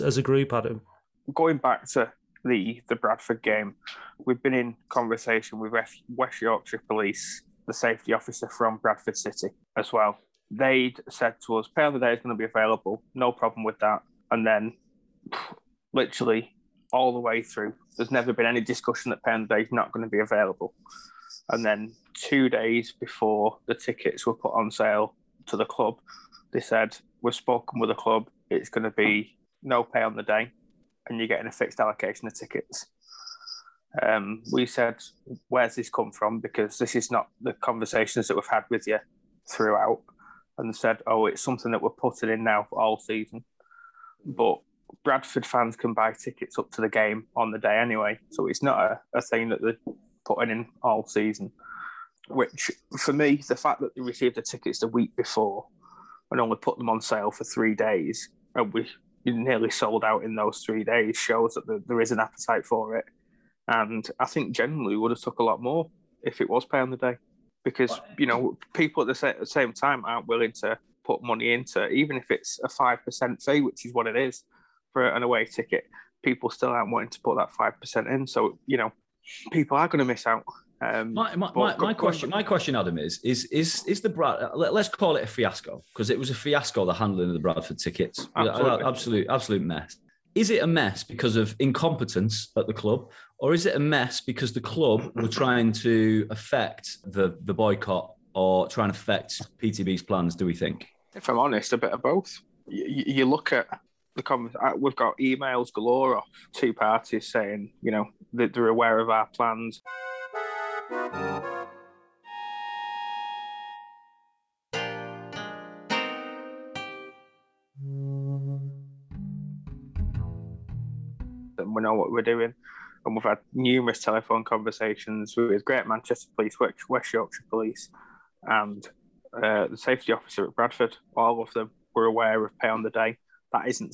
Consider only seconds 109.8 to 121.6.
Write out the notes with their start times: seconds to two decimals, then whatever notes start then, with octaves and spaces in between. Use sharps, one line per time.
109.86 C5 F#5
110.34 G#4 A4 E5 F#5
110.91 B3 D#4 F4 F#4 B4
111.13 F#2 D3 G3 A#4 A5 D#6
111.42 B3 F4 C#5
112.27 G#5 A#5
114.73 A#2 F3 D4 F4 G4
115.32 G#3 D4
115.90 B3 C4 D#4 F#4 A#4 C5
116.75 G4
117.76 C#3
119.11 D3 G3
119.67 C#3 B3
119.96 E1 G#3
120.14 E2 A2
120.69 A#2 D#3
121.20 B3